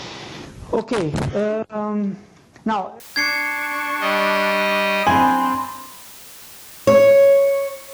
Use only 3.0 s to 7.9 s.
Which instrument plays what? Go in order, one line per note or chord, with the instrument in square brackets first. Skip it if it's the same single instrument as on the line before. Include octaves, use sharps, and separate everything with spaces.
[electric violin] D4 C#6 [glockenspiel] G#6 C7 C#7
[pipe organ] G3 D#5
[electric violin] C4 D4 [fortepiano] G#5 [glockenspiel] B5 C6
[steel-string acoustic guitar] C#5